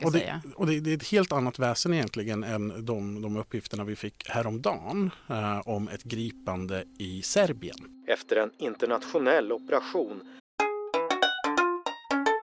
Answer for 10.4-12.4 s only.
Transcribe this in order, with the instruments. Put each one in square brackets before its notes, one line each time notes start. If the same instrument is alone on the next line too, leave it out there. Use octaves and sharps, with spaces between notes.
[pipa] G#4
E3
F#4
F#5
D3
F4
A#5
C#4
A4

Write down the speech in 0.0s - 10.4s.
det och, det, och det, det, är ett helt annat väsen egentligen än de, de uppgifterna vi fick häromdagen eh, om ett gripande i Serbien. Efter en internationell operation